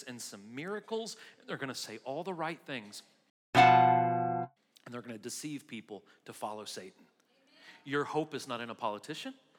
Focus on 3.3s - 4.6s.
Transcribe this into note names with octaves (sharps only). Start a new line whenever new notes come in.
B2 F3 F5 F#5 A5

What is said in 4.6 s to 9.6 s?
and they're going to deceive people to follow Satan. Your hope is not in a politician.